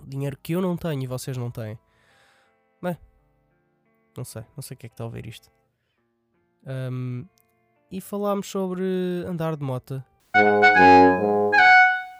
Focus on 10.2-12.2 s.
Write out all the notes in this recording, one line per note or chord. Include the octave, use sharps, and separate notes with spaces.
G#2 F#5
F#5
F#2 G#5
G#2
G#5
F#5